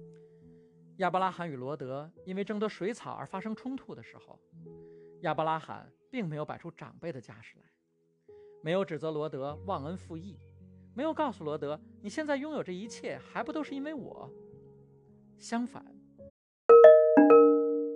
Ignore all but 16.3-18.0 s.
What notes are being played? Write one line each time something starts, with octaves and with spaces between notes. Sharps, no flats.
A#4
D#5
D4
A#4